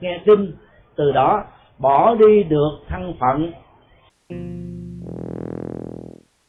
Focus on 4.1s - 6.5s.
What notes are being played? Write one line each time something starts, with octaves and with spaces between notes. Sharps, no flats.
D2 B2 F3
E1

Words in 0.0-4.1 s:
nghe kinh từ đó, bỏ đi được thân phận